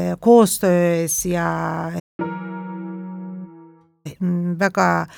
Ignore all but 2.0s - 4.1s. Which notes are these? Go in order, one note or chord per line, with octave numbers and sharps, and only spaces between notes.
E3 F#3 A#4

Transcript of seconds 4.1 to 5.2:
väga